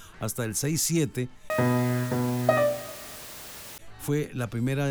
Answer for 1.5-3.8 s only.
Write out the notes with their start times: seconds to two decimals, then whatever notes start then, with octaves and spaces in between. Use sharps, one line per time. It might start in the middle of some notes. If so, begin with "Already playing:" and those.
Already playing: D#5
1.58 B2
2.11 B2
2.49 D#5
2.57 D5